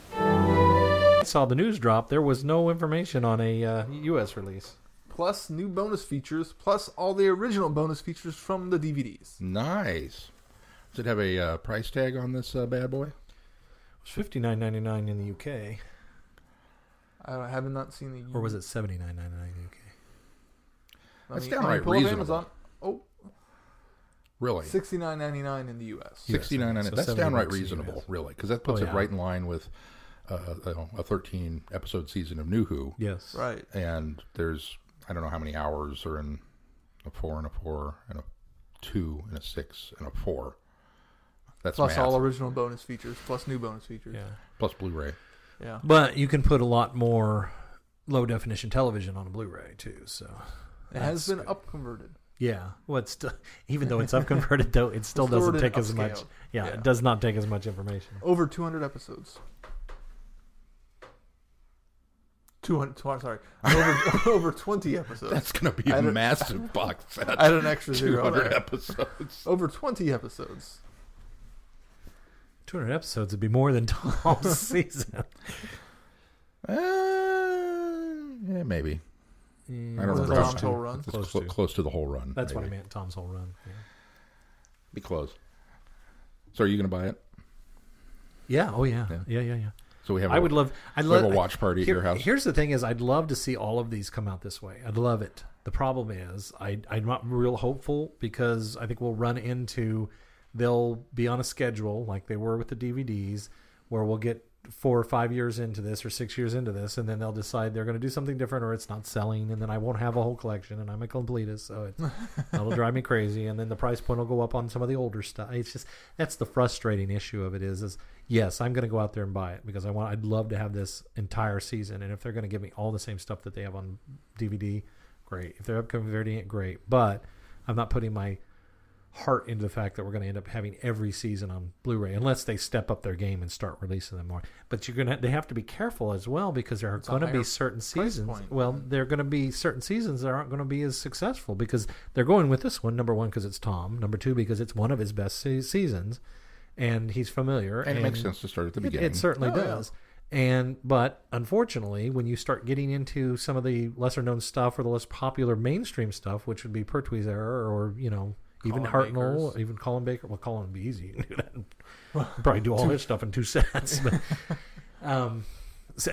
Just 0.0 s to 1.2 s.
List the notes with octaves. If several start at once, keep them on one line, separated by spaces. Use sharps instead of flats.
F#2 E3 G3 A4
B4
D5